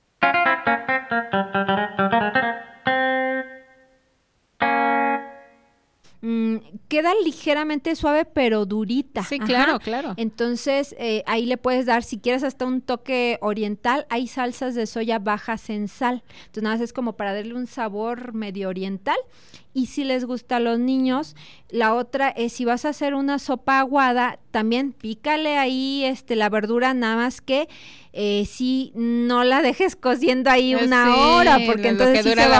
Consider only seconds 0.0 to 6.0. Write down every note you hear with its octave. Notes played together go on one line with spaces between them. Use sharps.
C#4 F4
F4
C4 E4
A#3 C#4
C4
A#3
G3
G3
G3
G#3
G3
A#3
G#3
C4
A#3
C4
A#3 C#4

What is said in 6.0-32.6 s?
Mm, queda ligeramente suave pero durita. Sí, claro, claro. Entonces eh, ahí le puedes dar, si quieres hasta un toque oriental, hay salsas de soya bajas en sal. Entonces nada más es como para darle un sabor medio oriental. Y si les gusta a los niños, la otra es si vas a hacer una sopa aguada, también pícale ahí este la verdura, nada más que eh, si no la dejes cociendo ahí pues una hora, porque entonces sí se va